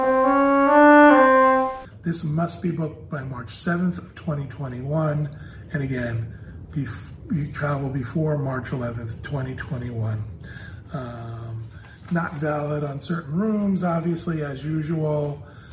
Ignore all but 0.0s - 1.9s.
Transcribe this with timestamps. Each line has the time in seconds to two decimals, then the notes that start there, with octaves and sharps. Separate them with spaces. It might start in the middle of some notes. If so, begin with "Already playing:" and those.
Already playing: C4
0.24 C#4
0.67 D4
1.10 C4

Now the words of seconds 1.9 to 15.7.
This must be booked by March 7th of 2021. And again, bef- you travel before March 11th, 2021. Um, not valid on certain rooms, obviously, as usual,